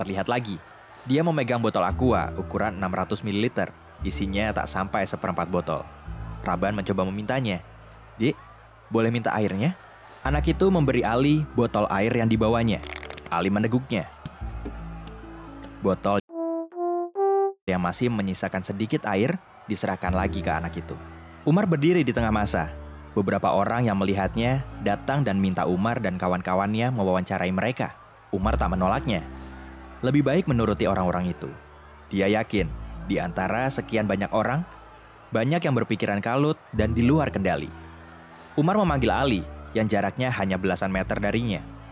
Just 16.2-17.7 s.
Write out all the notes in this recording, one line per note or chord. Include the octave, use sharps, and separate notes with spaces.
E4
F4
G4